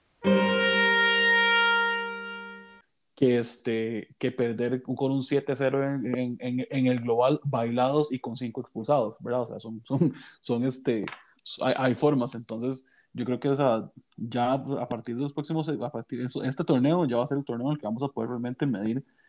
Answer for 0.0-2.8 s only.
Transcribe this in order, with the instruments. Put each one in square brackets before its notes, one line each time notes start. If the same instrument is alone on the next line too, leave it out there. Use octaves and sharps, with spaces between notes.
[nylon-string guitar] G3 C5 [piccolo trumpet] A#4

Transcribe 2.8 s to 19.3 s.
Que, este, que perder con un 7-0 en, en, en, el global bailados y con 5 expulsados, ¿verdad? O sea, son, son, son este, hay, hay, formas, entonces yo creo que o sea, ya a partir de los próximos, a partir de este torneo ya va a ser el torneo en el que vamos a poder realmente medir